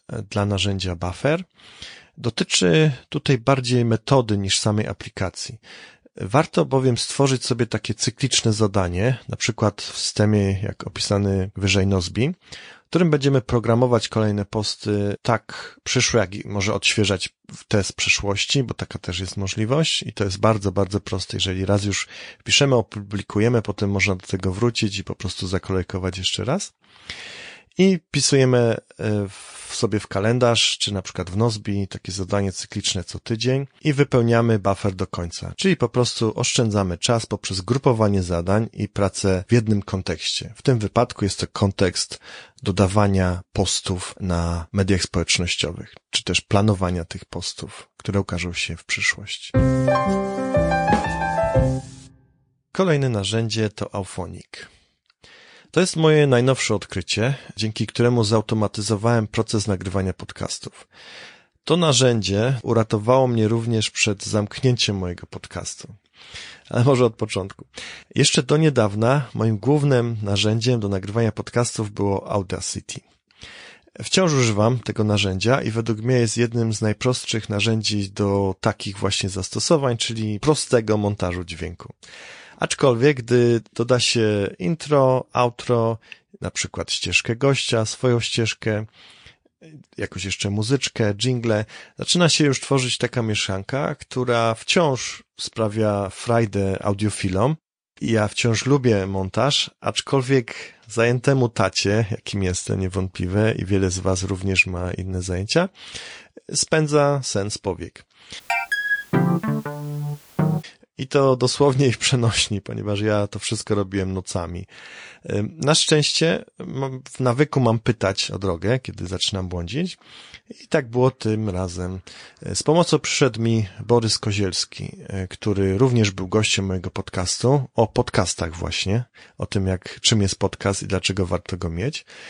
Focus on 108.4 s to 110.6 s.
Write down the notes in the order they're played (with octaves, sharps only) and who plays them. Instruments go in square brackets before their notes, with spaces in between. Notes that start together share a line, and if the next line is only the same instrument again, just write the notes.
[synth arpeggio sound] F5 G5 A#5 D7 E7
G#6
B2 D3 F3 C4 E4 G4
D3 A3
D3
A2 D#3 F#3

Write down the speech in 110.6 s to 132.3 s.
I to dosłownie i przenośni, ponieważ ja to wszystko robiłem nocami. Na szczęście w nawyku mam pytać o drogę, kiedy zaczynam błądzić. I tak było tym razem. Z pomocą przyszedł mi Borys Kozielski, e, który również był gościem mojego podcastu, o podcastach właśnie, o tym jak, czym jest podcast i dlaczego warto go mieć.